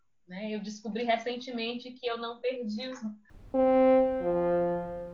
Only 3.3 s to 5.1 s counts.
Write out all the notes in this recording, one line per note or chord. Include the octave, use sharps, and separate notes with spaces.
C4
F3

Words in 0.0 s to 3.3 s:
Né? Eu descobri recentemente que eu não perdi os,